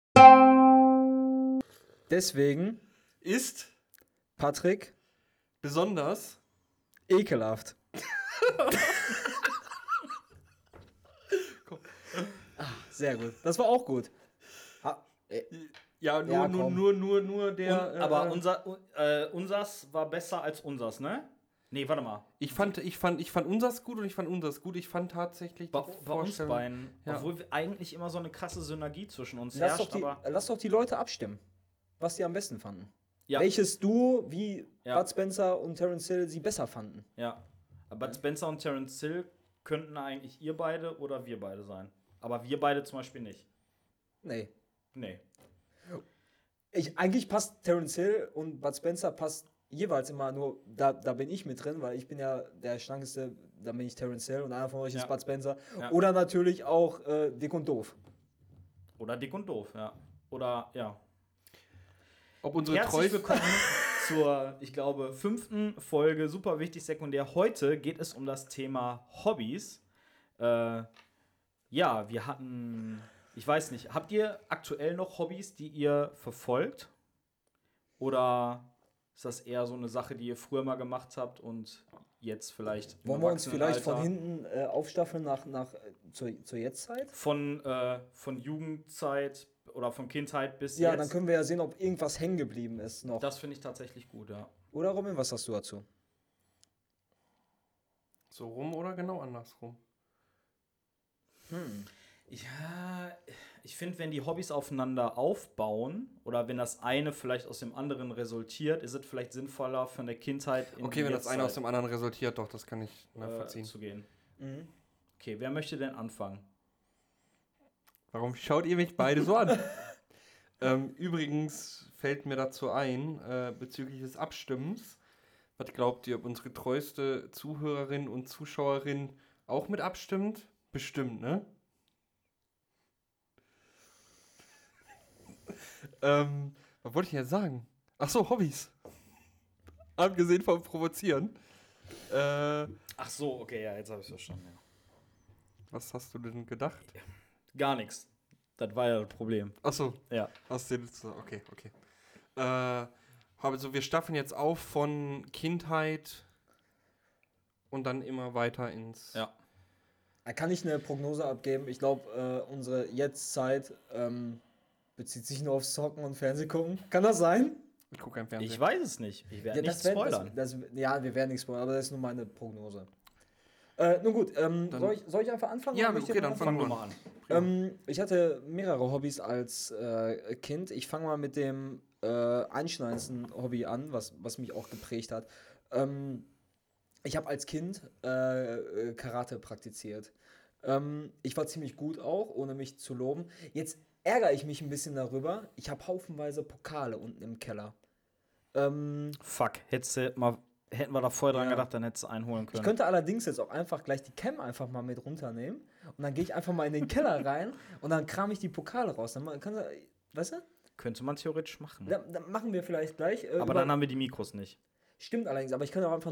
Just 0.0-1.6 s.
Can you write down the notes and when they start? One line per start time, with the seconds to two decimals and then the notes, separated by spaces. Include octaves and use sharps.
0.16 C4